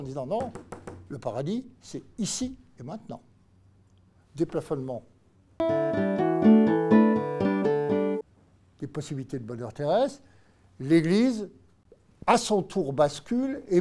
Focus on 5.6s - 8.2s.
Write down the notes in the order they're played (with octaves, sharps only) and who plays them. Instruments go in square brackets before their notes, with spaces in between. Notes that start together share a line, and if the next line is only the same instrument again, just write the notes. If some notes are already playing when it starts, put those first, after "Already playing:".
Already playing: [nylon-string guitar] E4
D3
G3 D4
E3 F#4
A3 D4
E3 A4
A3 D4 B4
D3
G3 D4
D3 A4
G3 D4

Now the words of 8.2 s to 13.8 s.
des possibilités de bonheur terrestre, l'Église, à son tour, bascule et